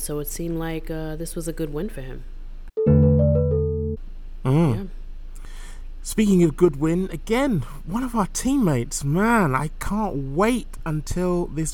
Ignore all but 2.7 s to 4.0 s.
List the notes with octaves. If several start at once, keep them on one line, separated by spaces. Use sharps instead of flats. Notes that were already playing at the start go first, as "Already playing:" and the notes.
A4
E2 D3 A3 B4
B4
D5
B4
A4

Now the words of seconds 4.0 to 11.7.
Mm. Yeah. Speaking of good win, again, one of our teammates, man, I can't wait until this